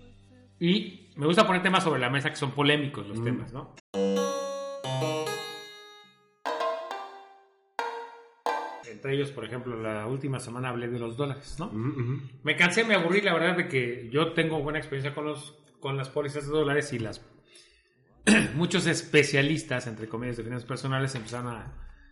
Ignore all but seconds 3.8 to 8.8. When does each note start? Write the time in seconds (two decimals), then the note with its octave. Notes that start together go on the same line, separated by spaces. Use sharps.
3.94 G2
4.16 C#4
4.84 C3
5.01 D#3
5.27 G#4
6.46 D#3 E4 D#5
6.60 F4 E5
6.91 G4
7.79 A#4
8.46 E3 D4 G4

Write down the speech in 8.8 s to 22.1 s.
Entre ellos, por ejemplo, la última semana hablé de los dólares, ¿no? Ujú, ujú. Me cansé, me aburrí, la verdad, de que yo tengo buena experiencia con los con las pólizas de dólares y las muchos especialistas, entre comillas, de finanzas personales empezaron a,